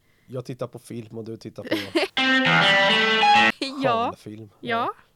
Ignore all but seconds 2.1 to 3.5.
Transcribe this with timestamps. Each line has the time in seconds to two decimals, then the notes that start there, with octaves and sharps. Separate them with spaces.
2.18 C4
2.46 E2
2.61 G3
2.90 A3
3.23 G#5
3.35 A2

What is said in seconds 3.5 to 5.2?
Ja, film. ja,